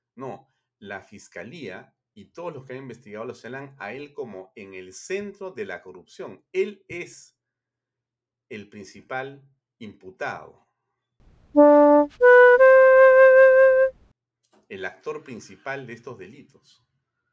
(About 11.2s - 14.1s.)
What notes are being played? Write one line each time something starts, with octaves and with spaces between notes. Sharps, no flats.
D4
B4
C5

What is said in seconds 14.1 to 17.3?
el actor principal de estos delitos.